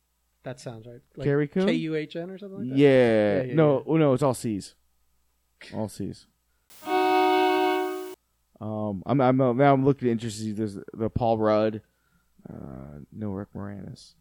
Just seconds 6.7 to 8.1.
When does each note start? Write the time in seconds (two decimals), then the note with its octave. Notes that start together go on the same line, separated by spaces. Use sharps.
6.85 D#4 F#4